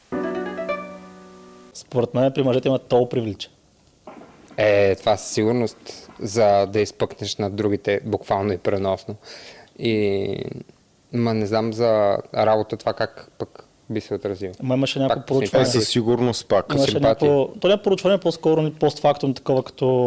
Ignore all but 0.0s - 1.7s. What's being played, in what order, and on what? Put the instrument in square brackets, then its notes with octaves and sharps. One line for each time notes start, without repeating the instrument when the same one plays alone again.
[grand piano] F#3 B3 D4
[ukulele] E4
F#4
G#4
E5
D5